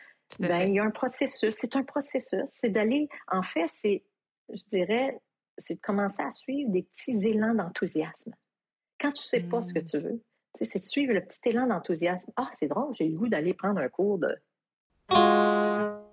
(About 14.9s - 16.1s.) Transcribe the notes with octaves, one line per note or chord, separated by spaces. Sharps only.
G#3 F4 F#4